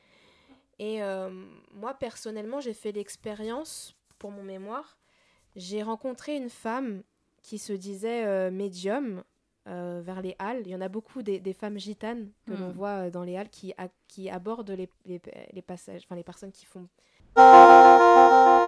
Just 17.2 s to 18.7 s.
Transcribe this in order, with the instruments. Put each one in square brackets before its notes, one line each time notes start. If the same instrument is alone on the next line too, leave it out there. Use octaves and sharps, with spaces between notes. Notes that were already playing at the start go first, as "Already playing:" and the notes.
[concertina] C4 A#4
F4
C4
F4
F4
C4
C4
F4